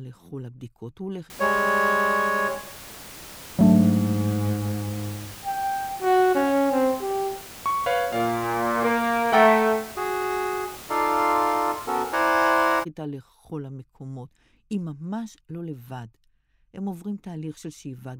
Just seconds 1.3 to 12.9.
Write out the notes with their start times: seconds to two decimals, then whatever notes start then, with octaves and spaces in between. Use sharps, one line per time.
1.40 G3 G#3 C#5
3.59 G#2 F#3 A3 D4
5.45 G5
6.02 F#4
6.35 C#4
6.71 C4
7.01 G4
7.66 C#6
7.86 B4 C#5 F5
8.12 A#2 F5
8.83 A#3
9.33 A3 F#5 G5 A#5
9.97 F#4 G#4
10.90 D#4 F4 A4 D5 F5 C6
11.87 B3 C#4 F#4 A4 A#4
12.13 E4 C5 D5 F#5 G#5 A#5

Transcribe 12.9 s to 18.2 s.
איתה לכל המקומות. היא ממש לא לבד. הם עוברים תהליך של שאיבת